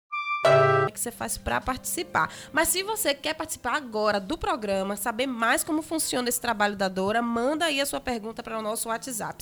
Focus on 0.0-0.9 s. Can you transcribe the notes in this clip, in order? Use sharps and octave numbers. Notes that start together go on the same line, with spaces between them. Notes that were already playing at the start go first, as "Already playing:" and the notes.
D6
A2 C#3 G4 E5